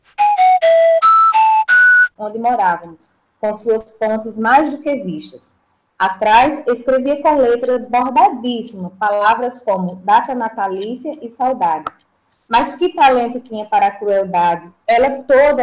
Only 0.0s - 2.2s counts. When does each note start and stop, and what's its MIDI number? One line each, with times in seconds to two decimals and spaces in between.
0.19 0.36 80
0.37 0.56 78
0.62 0.98 76
1.02 1.31 88
1.33 1.61 81
1.68 2.03 90